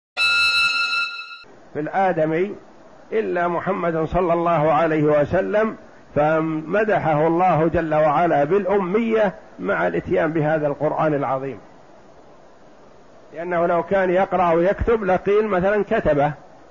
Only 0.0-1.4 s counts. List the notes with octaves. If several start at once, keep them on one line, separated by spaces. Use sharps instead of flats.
E6 F6